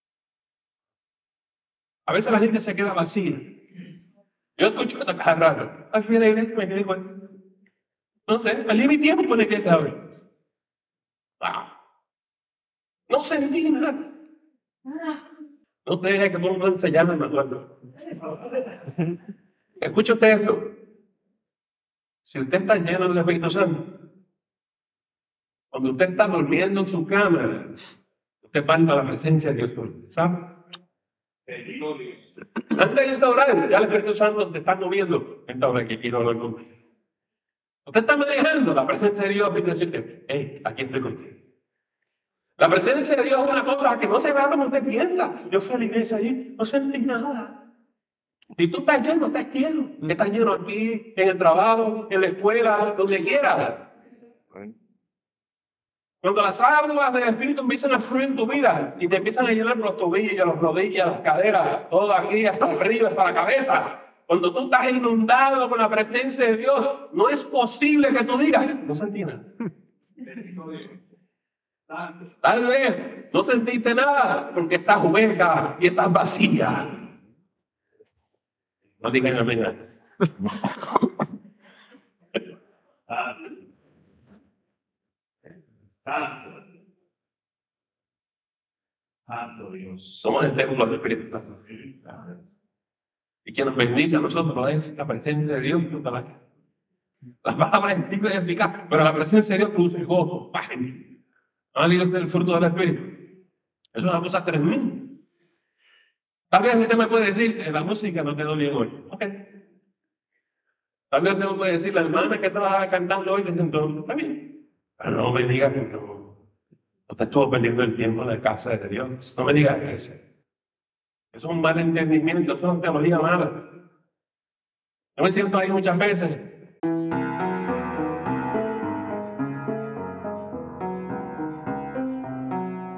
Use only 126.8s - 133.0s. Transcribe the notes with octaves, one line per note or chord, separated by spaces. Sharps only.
E3
C2
F#3
E2
D#3
C2
A3
G#2
G#3
C#3
A3
F#2
G#3
E2
F#3
C#2
D#3
C#2
C4
C3
F#3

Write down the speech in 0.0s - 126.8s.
A veces la gente se queda vacía. Yo escucho esta caja rara. Al de la iglesia me quedé igual. No sé, perdí mi tiempo en la iglesia ahora. Ah. No sentí nada. No sé, es que todo el mundo enseñarme, me acuerdo. Escucha usted esto. Si usted está lleno del Espíritu Santo, cuando usted está durmiendo en su cama, usted palpa la presencia de Dios. ¿Sabe? Antes de irse a orar, ya el Espíritu Santo te está moviendo. Hora que quiero hablar contigo. Usted está manejando la presencia de Dios decirte, hey, aquí estoy contigo. La presencia de Dios es una cosa que no se va como usted piensa. Yo fui a la iglesia allí, no sentí nada. Y tú estás lleno, estás lleno. Estás lleno aquí, en el trabajo, en la escuela, donde quieras. Cuando las aguas del Espíritu empiezan a fluir en tu vida y te empiezan a llenar los tobillos, los rodillas, las caderas, todo aquí hasta arriba, hasta la cabeza. Cuando tú estás inundado con la presencia de Dios, no es posible que tú digas, no sentí nada. Tal vez no sentiste nada porque estás hueca y estás vacía. No digan amén. Santo. Santo Dios. Somos el templo del Espíritu Santo. Y quien nos bendice a nosotros es la presencia de Dios. junto a La la palabra es simple y eficaz, pero la presencia de Dios produce gozo, paz. ¿Han leído usted el fruto del Espíritu? Es una cosa tremenda. Tal vez usted me puede decir, "Eh, la música no doy bien hoy. Ok. Tal vez usted me puede decir, la hermana que estaba cantando hoy desde entonces, está bien. Pero no me diga que no. Usted estuvo perdiendo el tiempo en la casa de Dios. No me diga eso. Eso es un mal entendimiento, eso es teología mala. Yo me siento ahí muchas veces.